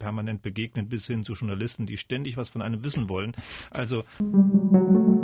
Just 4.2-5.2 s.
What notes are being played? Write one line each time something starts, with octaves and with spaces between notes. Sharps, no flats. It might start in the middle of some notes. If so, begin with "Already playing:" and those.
Already playing: G#3
G3
F#3
F#3
A3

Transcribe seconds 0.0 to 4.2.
permanent begegnen, bis hin zu Journalisten, die ständig was von einem wissen wollen. Also